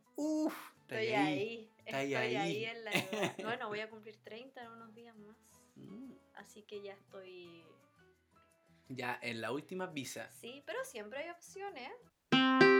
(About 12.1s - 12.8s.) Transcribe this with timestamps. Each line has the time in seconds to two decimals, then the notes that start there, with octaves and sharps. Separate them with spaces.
12.32 C4
12.61 G4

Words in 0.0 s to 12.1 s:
Uf, Estoy ahí. está Estoy ahí. ahí. en la edad. Bueno, voy a cumplir 30 en unos días más. Mm, Así que ya estoy. Ya, en la última visa. Sí, pero siempre hay opciones.